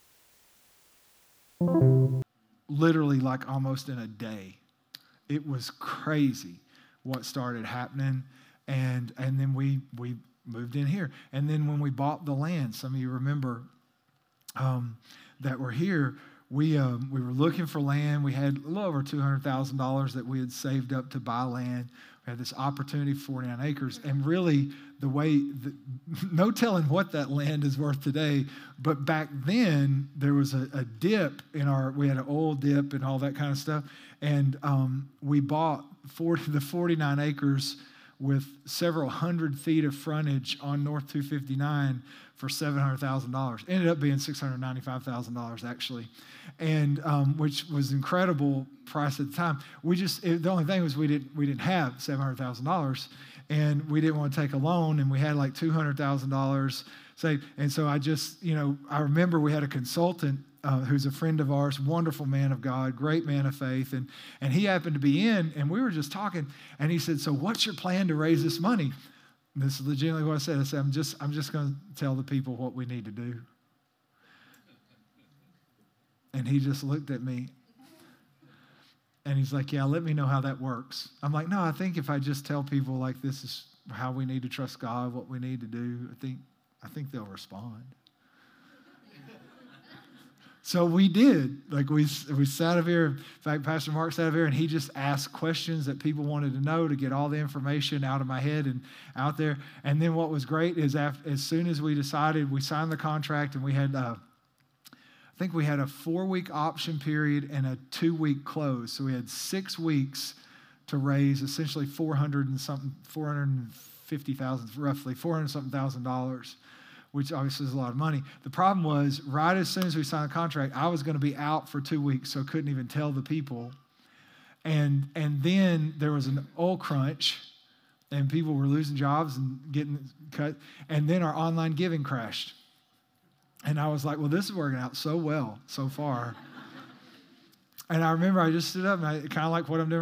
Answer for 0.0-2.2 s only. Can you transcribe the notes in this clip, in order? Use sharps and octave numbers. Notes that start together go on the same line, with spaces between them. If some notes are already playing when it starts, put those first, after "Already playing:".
F3
C4
E4
C3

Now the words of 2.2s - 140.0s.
literally like almost in a day. It was crazy what started happening. And, and then we, we moved in here. And then when we bought the land, some of you remember um, that we're here, we, um, we were looking for land. We had a little over $200,000 that we had saved up to buy land. We had this opportunity for 49 acres. And really, the way, the, no telling what that land is worth today, but back then, there was a, a, dip in our, we had an oil dip and all that kind of stuff. And um, we bought 40, the 49 acres with several hundred feet of frontage on North 259 for $700,000. Ended up being $695,000 actually, and um, which was incredible price at the time. We just it, the only thing was we didn't we didn't have $700,000, and we didn't want to take a loan, and we had like $200,000 saved. And so I just you know I remember we had a consultant uh, who's a friend of ours, wonderful man of God, great man of faith. And, and he happened to be in, and we were just talking, and he said, So, what's your plan to raise this money? This is legitimately what I said. I said, I'm just, I'm just going to tell the people what we need to do. And he just looked at me and he's like, Yeah, let me know how that works. I'm like, No, I think if I just tell people like this is how we need to trust God, what we need to do, I think, I think they'll respond. So we did. Like we, we sat up here. In fact, Pastor Mark sat up here and he just asked questions that people wanted to know to get all the information out of my head and out there. And then what was great is after, as soon as we decided, we signed the contract and we had, uh, I think we had a four week option period and a two week close. So we had six weeks to raise essentially 400 and something, 450,000, roughly 400 something thousand dollars which obviously is a lot of money. The problem was, right as soon as we signed the contract, I was going to be out for two weeks, so couldn't even tell the people. And, and then there was an oil crunch, and people were losing jobs and getting cut. And then our online giving crashed. And I was like, well, this is working out so well so far. and I remember I just stood up and I kind of like what I'm doing